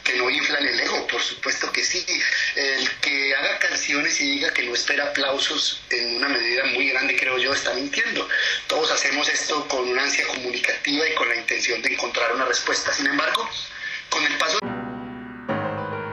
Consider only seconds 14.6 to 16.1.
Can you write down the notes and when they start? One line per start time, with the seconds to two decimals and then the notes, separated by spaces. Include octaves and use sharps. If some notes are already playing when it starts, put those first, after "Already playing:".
14.62 C#2 B2 G3
15.48 A1 G#2 D#3 C#5
15.64 C5
15.78 B4
15.93 A#4